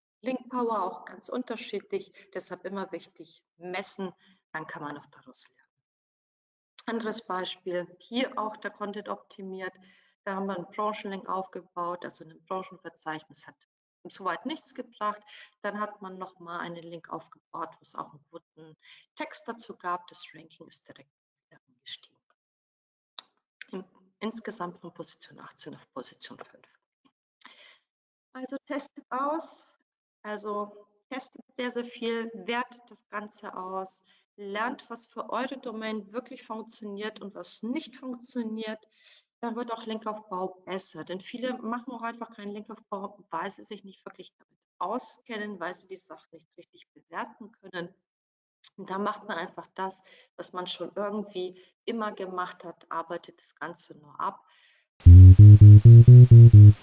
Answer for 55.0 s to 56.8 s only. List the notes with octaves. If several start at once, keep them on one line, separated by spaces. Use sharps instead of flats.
F2
F#2
G#2
G#2
A#2
B2
A#2
G#2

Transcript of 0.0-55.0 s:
Link Power auch ganz unterschiedlich, deshalb immer wichtig messen, dann kann man auch daraus lernen. Anderes Beispiel, hier auch der Content optimiert. Da haben wir einen Branchenlink aufgebaut, also ein Branchenverzeichnis hat soweit nichts gebracht. Dann hat man nochmal einen Link aufgebaut, wo es auch einen guten Text dazu gab. Das Ranking ist direkt angestiegen insgesamt von Position 18 auf Position 5. Also testet aus, also testet sehr, sehr viel, wertet das Ganze aus, lernt, was für eure Domain wirklich funktioniert und was nicht funktioniert. Dann wird auch Linkaufbau besser, denn viele machen auch einfach keinen Linkaufbau, weil sie sich nicht wirklich damit auskennen, weil sie die Sache nicht richtig bewerten können. Und da macht man einfach das, was man schon irgendwie immer gemacht hat, arbeitet das Ganze nur ab.